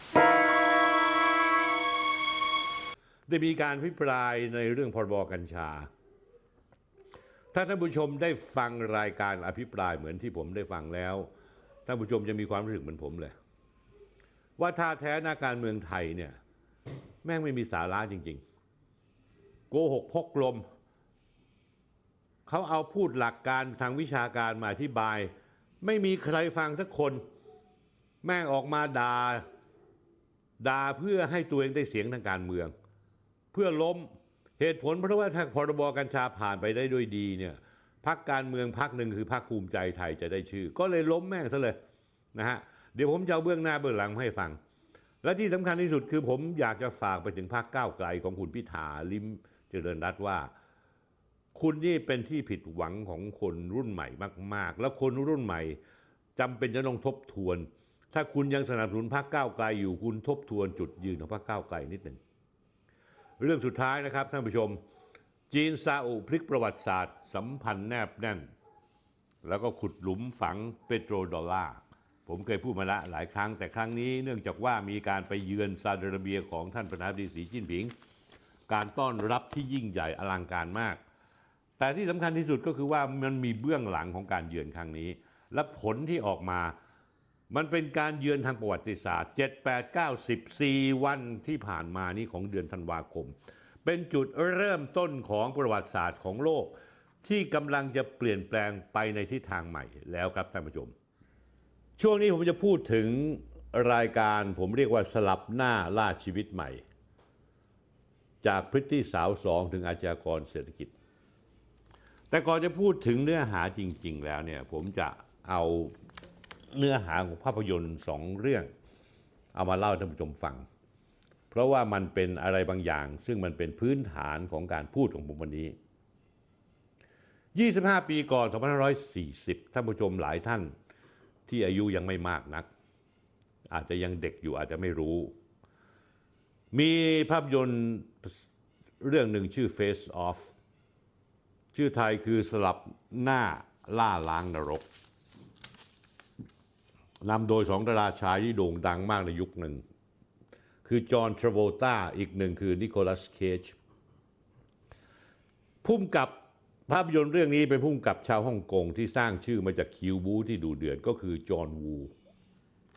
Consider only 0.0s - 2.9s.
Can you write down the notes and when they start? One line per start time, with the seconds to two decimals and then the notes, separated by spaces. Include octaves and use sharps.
0.16 D#4 E4 B4 F5 A#5 C#6